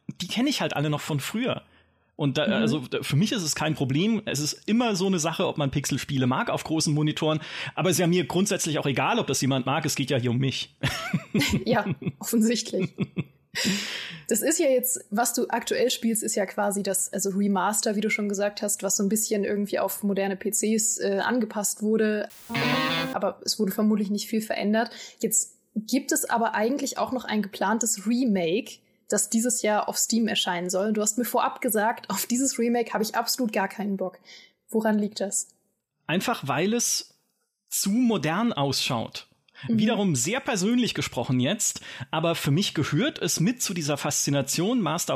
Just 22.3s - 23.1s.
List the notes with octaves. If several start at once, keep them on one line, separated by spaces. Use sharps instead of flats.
A#3
C#3
D3 B3
D#3 C4
E3
C4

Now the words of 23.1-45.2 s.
aber es wurde vermutlich nicht viel verändert. Jetzt gibt es aber eigentlich auch noch ein geplantes Remake, das dieses Jahr auf Steam erscheinen soll. Du hast mir vorab gesagt, auf dieses Remake habe ich absolut gar keinen Bock. Woran liegt das? Einfach weil es zu modern ausschaut. Mhm. Wiederum sehr persönlich gesprochen jetzt, aber für mich gehört es mit zu dieser Faszination Master